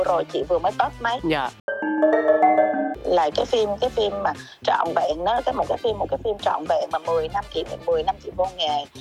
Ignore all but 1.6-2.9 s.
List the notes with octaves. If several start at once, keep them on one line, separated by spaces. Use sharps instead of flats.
C#5
D#4
D#4 D#5
A#4 E5
A#4 D#5
D#4 F#5
C#5 D#5
C#4